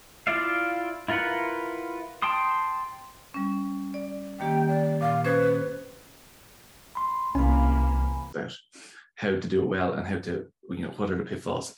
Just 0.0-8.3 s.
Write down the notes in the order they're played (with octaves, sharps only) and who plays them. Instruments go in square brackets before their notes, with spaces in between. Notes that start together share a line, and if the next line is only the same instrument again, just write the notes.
[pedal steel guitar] E4 F4 D5 E5 F5
E4 F4 A#4 B4 F#5
G5 A5 C6 D#6
[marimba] G3 C#4
D5
[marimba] D#3 A#3 G4 [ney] G5
[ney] D5
[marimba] A#2 [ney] F5
[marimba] C#4 C5 G#6 [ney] B4
[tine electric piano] B5 C6
[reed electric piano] C2 [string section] C3 E3 A#3 [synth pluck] C#4 [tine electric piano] G#5 B5